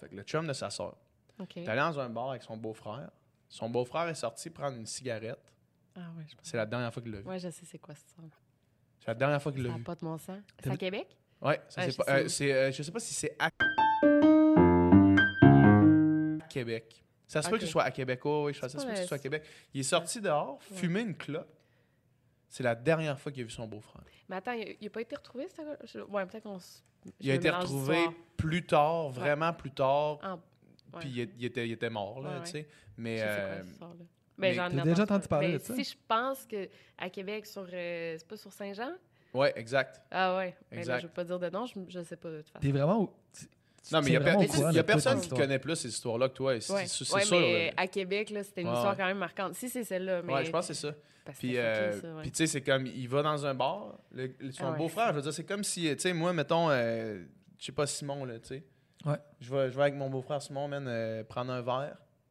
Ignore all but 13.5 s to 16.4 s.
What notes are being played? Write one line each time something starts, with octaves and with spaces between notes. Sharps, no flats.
G6
A5
D4
D#4
F2
G2
G6
C#2
G#2
D#3